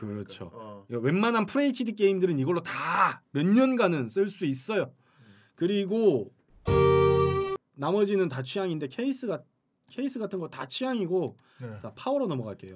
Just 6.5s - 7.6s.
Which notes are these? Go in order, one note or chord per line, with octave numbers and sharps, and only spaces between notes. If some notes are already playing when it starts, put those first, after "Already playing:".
F2 C#3 A#3 G4 A#4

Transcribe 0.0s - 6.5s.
그렇죠. 어. 웬만한 FHD 게임들은 이걸로 다 몇 년간은 쓸 수 있어요. 그리고